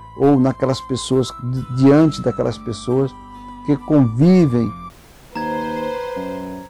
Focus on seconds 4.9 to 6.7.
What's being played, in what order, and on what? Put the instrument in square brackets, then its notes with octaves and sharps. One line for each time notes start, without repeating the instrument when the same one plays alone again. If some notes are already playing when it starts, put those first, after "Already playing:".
[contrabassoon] D#2 [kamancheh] B4 [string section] C5 [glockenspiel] A#5 G#6
[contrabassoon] F#2